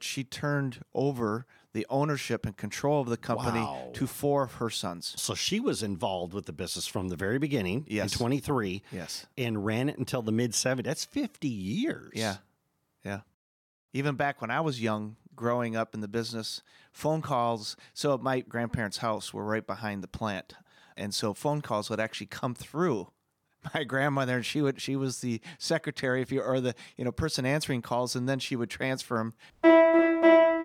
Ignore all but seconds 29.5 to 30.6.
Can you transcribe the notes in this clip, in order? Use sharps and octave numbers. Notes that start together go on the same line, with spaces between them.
E4
E4
E4